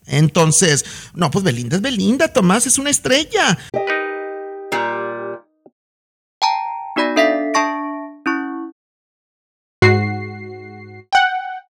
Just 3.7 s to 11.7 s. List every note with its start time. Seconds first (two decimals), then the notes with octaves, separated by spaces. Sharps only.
3.74 G4 D#5
3.87 D#4 A#4 B4
4.72 A#2 G3
6.42 G5 A5 A#5
6.96 B3 D#4 F#4 D5 B5 A#6
7.16 D4 A4 E5 F5 B6 C7
7.54 D4 E5 A5 C#6 A#6 D7
8.26 C#4 E4 C#6
9.82 G#2 F#4 C7
11.13 F#5 G5